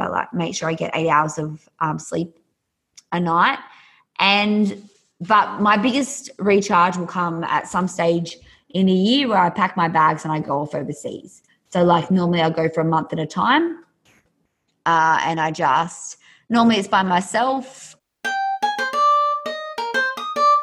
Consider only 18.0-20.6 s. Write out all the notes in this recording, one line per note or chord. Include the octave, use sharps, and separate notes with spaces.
G5
G#5
C5
D5
D#5
A#4
C5
D#6
D5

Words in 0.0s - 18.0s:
I like make sure I get eight hours of um, sleep a night. And but my biggest recharge will come at some stage in a year where I pack my bags and I go off overseas. So like normally I'll go for a month at a time, uh, and I just normally it's by myself.